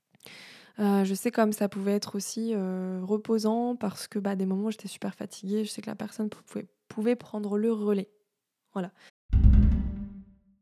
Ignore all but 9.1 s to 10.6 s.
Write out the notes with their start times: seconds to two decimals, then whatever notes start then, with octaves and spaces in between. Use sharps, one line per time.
9.33 G2
9.44 A2
9.53 G3
9.63 A3
9.72 G3